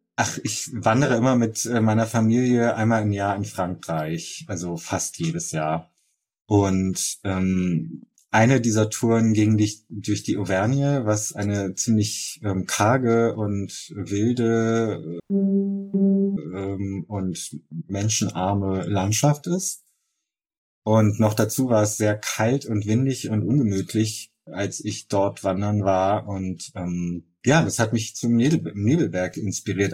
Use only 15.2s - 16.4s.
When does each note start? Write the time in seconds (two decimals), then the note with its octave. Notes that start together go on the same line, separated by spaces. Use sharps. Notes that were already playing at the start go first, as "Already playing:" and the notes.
15.30 G3
15.94 G3